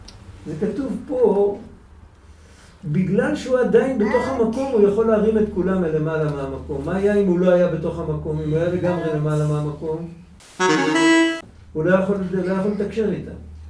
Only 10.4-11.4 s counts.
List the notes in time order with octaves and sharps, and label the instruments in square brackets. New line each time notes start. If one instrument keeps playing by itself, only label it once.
[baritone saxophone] F#3
D#3
C#4
D#3
E4